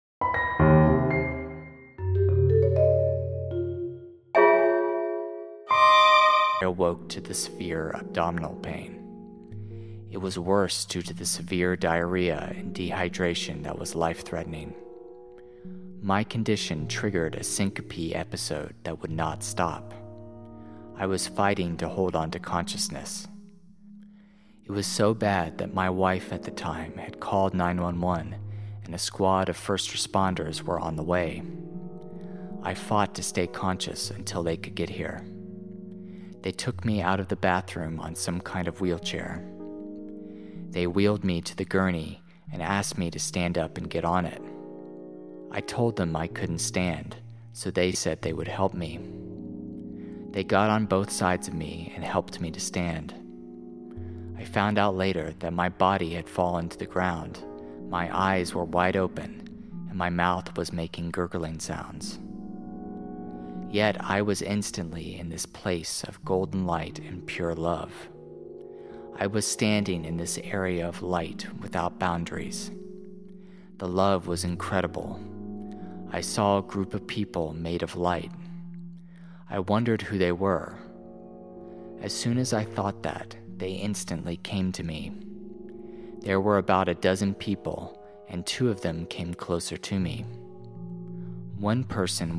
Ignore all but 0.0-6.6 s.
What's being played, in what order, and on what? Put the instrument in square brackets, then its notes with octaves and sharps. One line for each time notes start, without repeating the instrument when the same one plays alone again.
[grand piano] B5
A#6
D#2
C3
C7
[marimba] F#2
G4
C3
A4
C#5
D#5
F4
[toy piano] F4 G#4 C#5 E5 G#5
[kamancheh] D#5 D6 [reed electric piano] C6